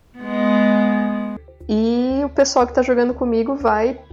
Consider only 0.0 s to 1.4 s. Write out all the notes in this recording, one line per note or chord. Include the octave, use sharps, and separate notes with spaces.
G#3 B3